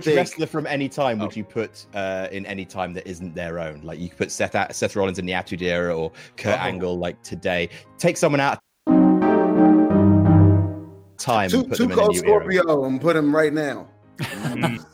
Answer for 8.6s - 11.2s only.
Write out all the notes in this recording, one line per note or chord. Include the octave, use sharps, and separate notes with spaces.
F#3 C4 D#4
F#3 A3 D#4 G4
F#3 A3 D#4 G4
G2 E3 G3 D#4
G2 E3 G3 D#4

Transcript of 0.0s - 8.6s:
think wrestler from any time would Oh. you put uh, in any time that isn't their own? Like you could put Seth Seth Rollins in the Attitude Era or Kurt Oh. Angle like today. Take someone out of